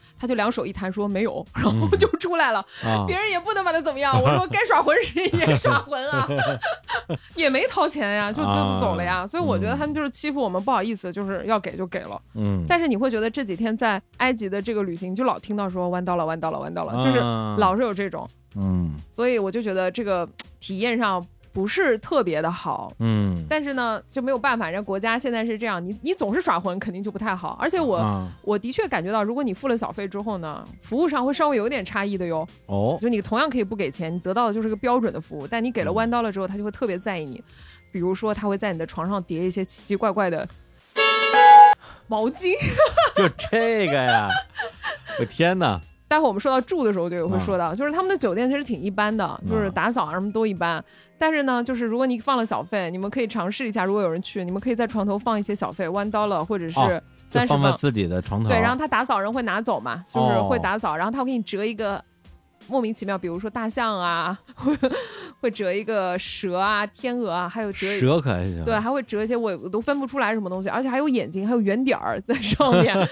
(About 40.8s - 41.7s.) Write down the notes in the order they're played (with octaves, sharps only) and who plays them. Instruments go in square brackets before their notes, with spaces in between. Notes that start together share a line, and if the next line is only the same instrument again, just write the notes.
[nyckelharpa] A4 C#5
[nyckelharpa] B4 [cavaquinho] G#5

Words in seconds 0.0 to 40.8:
她就两手一摊说没有， 然后就出来了。啊。别人也不能把她怎么样。我说该耍浑谁也耍浑啊，也没掏钱呀，就就啊。走了呀。所以我觉得他们就是欺负我们，不好意思，就是要给就给了。嗯，但是你会觉得这几天在埃及的这个旅行，就老听到说弯刀了，弯刀了，弯刀了，啊就是老是有这种，嗯。所以我就觉得这个体验上不是特别的好。嗯，但是呢，就没有办法，人家国家现在是这样，你你总是耍混，肯定就不太好。而且我、啊我的确感觉到，如果你付了小费之后呢，服务上会稍微有点差异的哟。哦，就你同样可以不给钱，你得到的就是个标准的服务，但你给了弯刀了之后，他就会特别在意你。比如说，他会在你的床上叠一些奇奇怪怪的